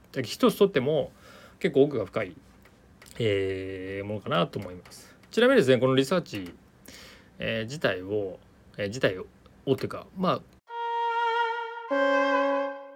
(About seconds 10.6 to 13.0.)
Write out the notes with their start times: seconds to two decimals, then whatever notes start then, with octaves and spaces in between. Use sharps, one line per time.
10.71 A#4
11.91 C#4 C5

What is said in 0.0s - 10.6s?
一つとっても結構奥が深い、え、ものかなと思います。ちなみにですねこのリサーチ、え、自体を、え、自体ををっていうかまあ